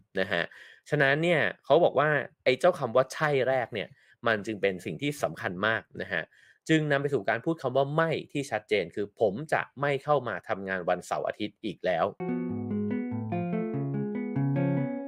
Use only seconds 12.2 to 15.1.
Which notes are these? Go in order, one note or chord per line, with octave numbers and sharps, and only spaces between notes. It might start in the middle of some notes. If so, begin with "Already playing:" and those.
Already playing: F3 F#4
B3
G#2
G#3
B3
A2
F3 F4
A3
C#3
G#3
B3
C#3
F3 C#4
B3